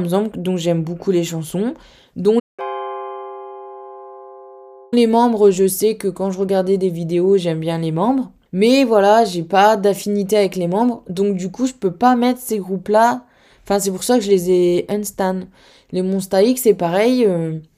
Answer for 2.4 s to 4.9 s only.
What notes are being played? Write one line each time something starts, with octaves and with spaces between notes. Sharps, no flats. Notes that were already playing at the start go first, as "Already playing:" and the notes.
G4 C5 F5 G#5 C6